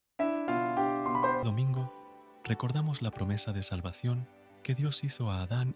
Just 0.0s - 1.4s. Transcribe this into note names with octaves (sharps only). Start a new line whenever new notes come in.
D4 E4 E5
B2 F4 F5
D4 G4 G5
B2 C6
B5
C5 C6